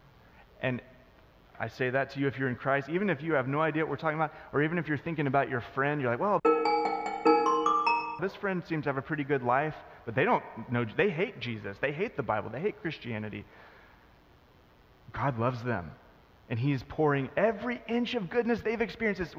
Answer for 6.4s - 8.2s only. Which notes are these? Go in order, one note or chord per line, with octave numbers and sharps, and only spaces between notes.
D#4 A#4 G5
G#5
G5
G5
D#4 A#4 G#5
C6
D6
A#5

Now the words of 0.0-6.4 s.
And I say that to you if you're in Christ, even if you have no idea what we're talking about, or even if you're thinking about your friend, you're like, well,